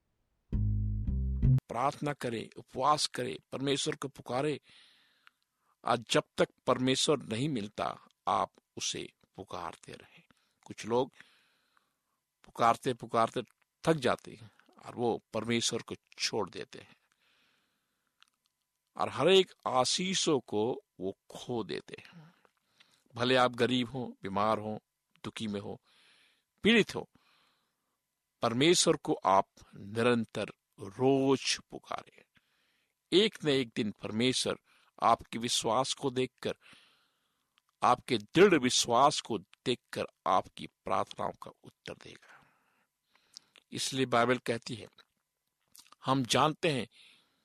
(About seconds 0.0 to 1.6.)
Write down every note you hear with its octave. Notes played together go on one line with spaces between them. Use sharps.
G#1
C2
C3 B3